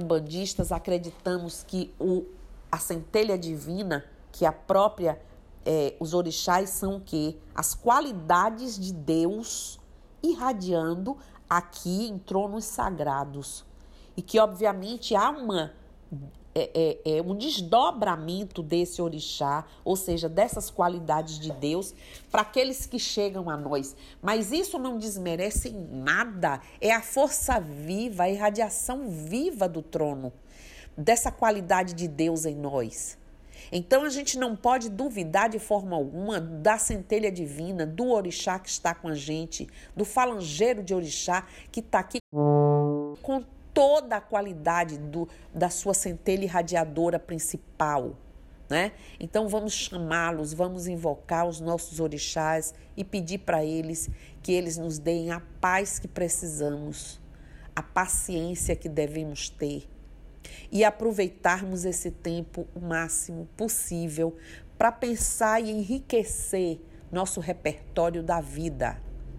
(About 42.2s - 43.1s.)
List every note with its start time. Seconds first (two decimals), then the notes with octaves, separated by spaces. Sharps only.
42.35 D3